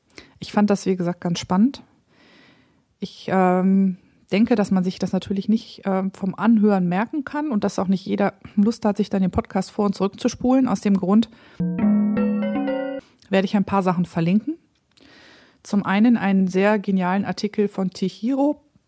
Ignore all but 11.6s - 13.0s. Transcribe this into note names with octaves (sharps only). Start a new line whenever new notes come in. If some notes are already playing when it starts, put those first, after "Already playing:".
Already playing: F3
G#3 B3
G#3 B4
C#5
C#4
C5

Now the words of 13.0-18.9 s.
werde ich ein paar Sachen verlinken. Zum einen einen sehr genialen Artikel von Tihiro